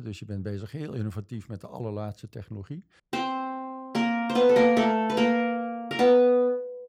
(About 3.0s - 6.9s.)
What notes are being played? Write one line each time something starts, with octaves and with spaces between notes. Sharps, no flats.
C4 C5
A#3 A#4
C5
B3 B4
A4
A#3 A#4
A3 A4
B4
A#3 A#4
A#4
B3 B4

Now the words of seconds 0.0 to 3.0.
Dus je bent bezig heel innovatief met de allerlaatste technologie.